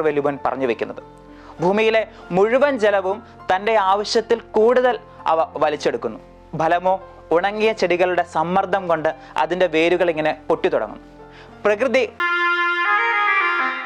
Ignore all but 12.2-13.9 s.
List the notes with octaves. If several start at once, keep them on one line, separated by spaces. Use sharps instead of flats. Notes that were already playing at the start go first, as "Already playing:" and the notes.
Already playing: F4
G#4
A#4
G#4
G4
F4
C4